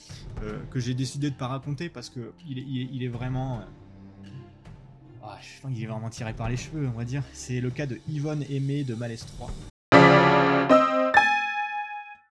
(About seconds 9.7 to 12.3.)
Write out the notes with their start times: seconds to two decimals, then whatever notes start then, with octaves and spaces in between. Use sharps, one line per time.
9.92 D2 C#3 F3 D5 B6
10.69 C4 D#5 E6
11.14 G#5 A6